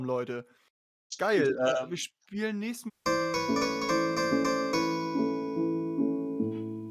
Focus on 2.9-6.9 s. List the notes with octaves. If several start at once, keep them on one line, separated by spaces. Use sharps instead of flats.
E3 C5 D5
B4 C#5
A3 C#4
D5
B4 C#5
C#5
E3 C5 D5
C5 D5
A3 C#4
C5 D5
E3 B4 C#5
A3 C#4
E3
A3 C#4
A2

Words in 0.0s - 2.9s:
Leute? Geil. Äh, wir ähm spielen nächsten